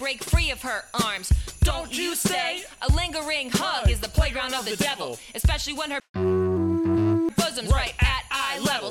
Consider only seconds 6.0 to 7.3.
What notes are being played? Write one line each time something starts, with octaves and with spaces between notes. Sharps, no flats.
F#2 F#4
E4
F#2
G#2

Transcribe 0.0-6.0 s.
Break free of her arms. Don't you say a lingering hug is the playground of the devil, especially when her